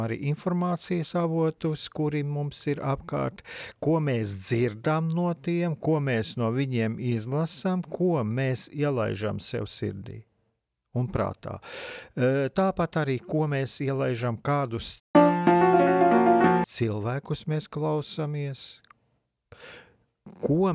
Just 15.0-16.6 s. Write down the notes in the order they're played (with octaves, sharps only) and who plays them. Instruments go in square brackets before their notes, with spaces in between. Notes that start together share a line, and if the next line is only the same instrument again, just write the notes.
[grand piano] F3 [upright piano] D4
[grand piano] F3 [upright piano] F4
[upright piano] F#4
F4
[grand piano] C#4
[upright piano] F#4
F4
[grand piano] A#3 [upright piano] F#4
[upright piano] F4
[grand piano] F3 [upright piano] F#4